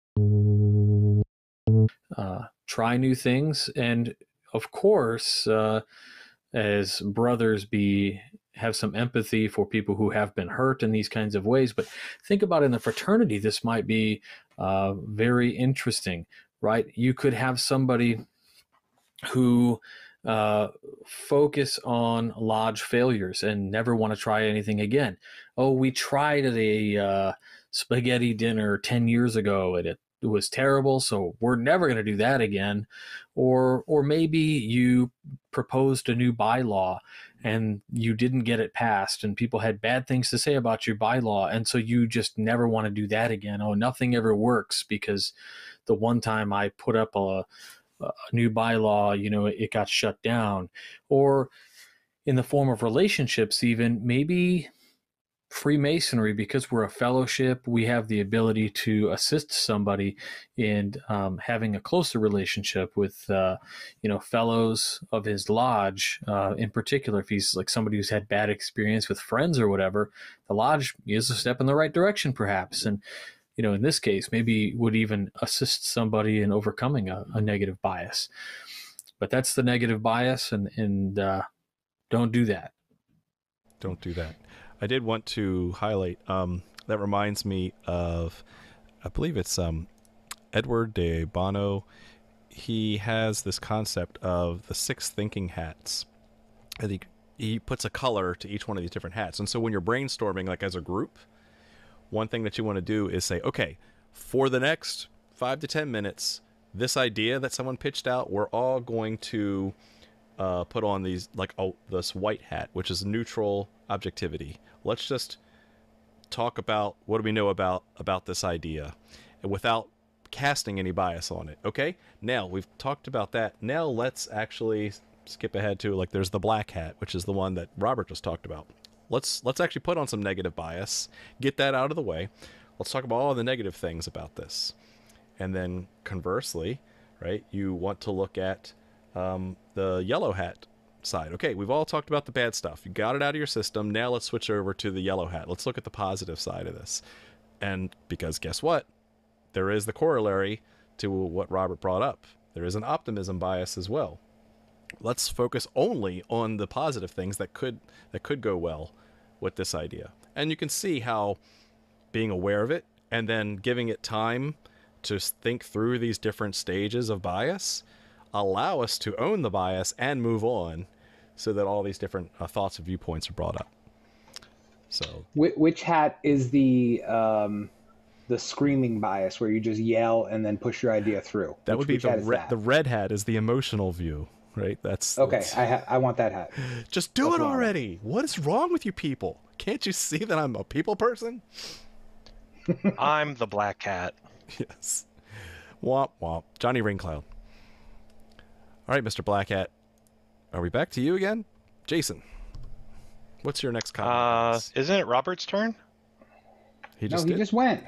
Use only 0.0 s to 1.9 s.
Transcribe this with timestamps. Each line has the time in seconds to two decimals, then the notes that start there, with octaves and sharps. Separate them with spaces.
0.17 G#2
1.67 A2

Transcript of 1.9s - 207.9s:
uh, try new things. And of course, uh, as brothers, be have some empathy for people who have been hurt in these kinds of ways. But think about in the fraternity, this might be uh, very interesting, right? You could have somebody who uh, focus on lodge failures and never want to try anything again. Oh, we tried a uh, spaghetti dinner 10 years ago and it was terrible, so we're never going to do that again. Or, or maybe you proposed a new bylaw and you didn't get it passed and people had bad things to say about your bylaw and so you just never want to do that again oh nothing ever works because the one time i put up a, a new bylaw you know it got shut down or in the form of relationships even maybe Freemasonry, because we're a fellowship, we have the ability to assist somebody in um, having a closer relationship with, uh, you know, fellows of his lodge. Uh, in particular, if he's like somebody who's had bad experience with friends or whatever, the lodge is a step in the right direction, perhaps. And you know, in this case, maybe would even assist somebody in overcoming a, a negative bias. But that's the negative bias, and and uh, don't do that. Don't do that. I did want to highlight. Um, that reminds me of, I believe it's um, Edward de Bono. He has this concept of the six thinking hats. I think he puts a color to each one of these different hats. And so when you're brainstorming, like as a group, one thing that you want to do is say, okay, for the next five to ten minutes, this idea that someone pitched out, we're all going to uh, put on these like oh this white hat, which is neutral objectivity. Let's just talk about what do we know about about this idea, without casting any bias on it. Okay, now we've talked about that. Now let's actually skip ahead to like there's the black hat, which is the one that Robert just talked about. Let's let's actually put on some negative bias, get that out of the way. Let's talk about all the negative things about this, and then conversely, right? You want to look at um, the yellow hat side. Okay, we've all talked about the bad stuff. You got it out of your system. Now let's switch over to the yellow hat. Let's look at the positive side of this. And because guess what? There is the corollary to what Robert brought up. There is an optimism bias as well. Let's focus only on the positive things that could that could go well with this idea. And you can see how being aware of it and then giving it time to think through these different stages of bias allow us to own the bias and move on so that all these different uh, thoughts and viewpoints are brought up. So, Wh- which hat is the um, the screaming bias where you just yell and then push your idea through? that Which- would be the hat is re- that? the red hat is the emotional view, right? That's Okay, that's- I ha- I want that hat. just do that's it what I already. What is wrong with you people? Can't you see that I'm a people person? I'm the black hat. yes. Womp womp. Johnny Raincloud. All right, Mr. Black Hat. Are we back to you again? Jason. What's your next Uh, comment? isn't it Robert's turn? he No, just he did. just went.